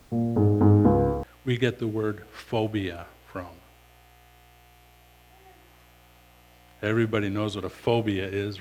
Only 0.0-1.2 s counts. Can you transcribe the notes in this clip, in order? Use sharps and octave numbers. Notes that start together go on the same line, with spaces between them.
A#2
G#2
G#2
C#2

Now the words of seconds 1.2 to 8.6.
we get the word phobia from. Everybody knows what a phobia is,